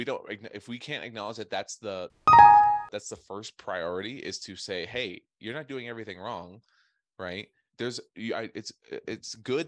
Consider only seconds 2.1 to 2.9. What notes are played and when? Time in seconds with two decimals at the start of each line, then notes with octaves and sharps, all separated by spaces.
2.27 D#6
2.33 A#5
2.39 G#5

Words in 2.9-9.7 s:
that's the first priority is to say, hey, you're not doing everything wrong, right? There's it's it's good